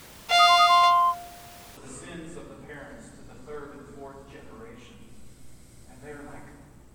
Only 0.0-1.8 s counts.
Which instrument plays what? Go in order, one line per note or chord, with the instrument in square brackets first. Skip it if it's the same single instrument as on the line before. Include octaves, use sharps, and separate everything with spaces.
[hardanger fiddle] F5
[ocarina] D#6
C6
D#6
C6